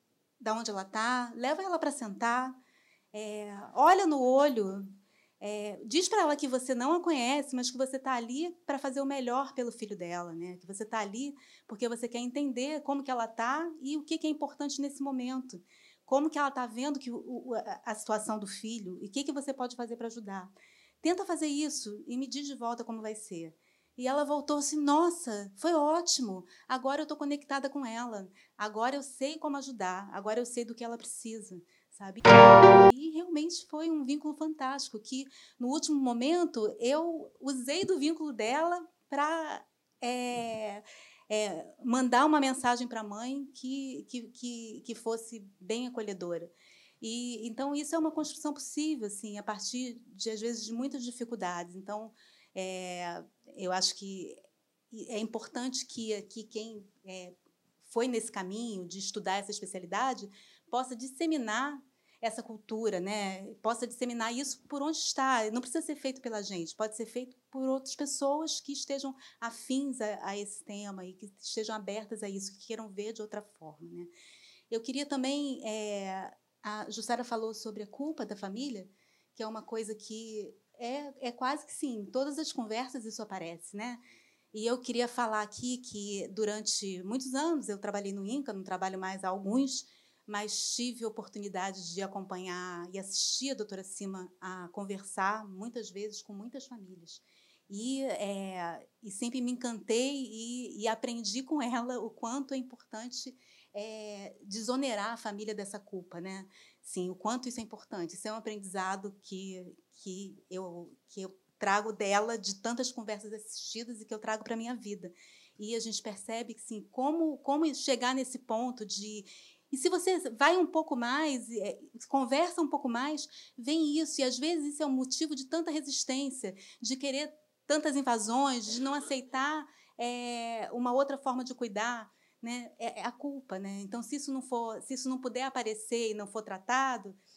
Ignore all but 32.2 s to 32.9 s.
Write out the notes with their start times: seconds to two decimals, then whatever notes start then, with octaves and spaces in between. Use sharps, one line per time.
32.25 A#2 G3 A#3 A#4
32.63 G4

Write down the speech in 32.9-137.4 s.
E realmente foi um vínculo fantástico que no último momento eu usei do vínculo dela para é, é, mandar uma mensagem para a mãe que, que, que, que fosse bem acolhedora. E então isso é uma construção possível, assim, a partir de às vezes de muitas dificuldades. Então, é, eu acho que é importante que, que quem é, foi nesse caminho de estudar essa especialidade possa disseminar essa cultura, né, possa disseminar isso por onde está. Não precisa ser feito pela gente, pode ser feito por outras pessoas que estejam afins a, a esse tema e que estejam abertas a isso, que queiram ver de outra forma. Né. Eu queria também. É, a Jussara falou sobre a culpa da família, que é uma coisa que é, é quase que sim, todas as conversas isso aparece, né? E eu queria falar aqui que durante muitos anos eu trabalhei no INCA, não trabalho mais há alguns, mas tive oportunidade de acompanhar e assistir a doutora Cima a conversar muitas vezes com muitas famílias. E, é, e sempre me encantei e, e, aprendi com ela o quanto é importante é, desonerar a família dessa culpa, né? Sim, o quanto isso é importante. Isso é um aprendizado que, que, eu, que eu trago dela de tantas conversas assistidas e que eu trago para minha vida. E a gente percebe que sim, como como chegar nesse ponto de e se você vai um pouco mais, é, conversa um pouco mais, vem isso. E às vezes isso é um motivo de tanta resistência, de querer tantas invasões, de não aceitar é, uma outra forma de cuidar. Né? É, é a culpa. Né? Então, se isso não for, se isso não puder aparecer e não for tratado,